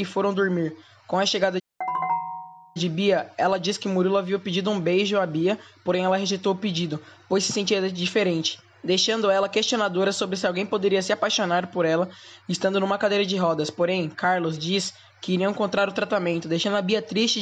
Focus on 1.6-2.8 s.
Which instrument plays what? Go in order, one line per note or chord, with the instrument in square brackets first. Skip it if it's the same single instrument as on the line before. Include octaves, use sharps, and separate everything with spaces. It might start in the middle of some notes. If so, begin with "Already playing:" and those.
[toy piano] F#5
B5
C6
F#5
A#5